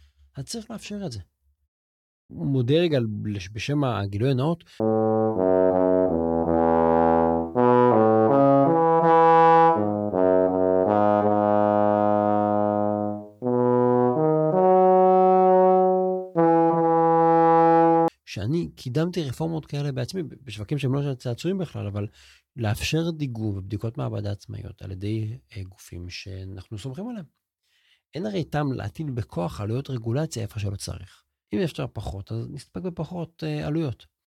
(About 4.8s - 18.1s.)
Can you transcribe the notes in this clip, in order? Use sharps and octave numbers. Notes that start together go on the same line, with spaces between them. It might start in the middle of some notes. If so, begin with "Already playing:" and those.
Already playing: A2
F#2
F#2
E2
E2
B2
A2
C#3
E3
E3
G#2
F#2
F#2
G#2
G#2
B2
D#3
F#3
E3
E3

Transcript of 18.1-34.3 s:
שאני קידמתי רפורמות כאלה בעצמי, בשווקים שהם לא צעצועים בכלל, אבל לאפשר דיגום ובדיקות מעבדה עצמאיות על ידי אה, גופים שאנחנו סומכים עליהם. אין הרי טעם להטיל בכוח עלויות רגולציה איפה שלא צריך. אם אפשר פחות, אז נסתפק בפחות אה, עלויות.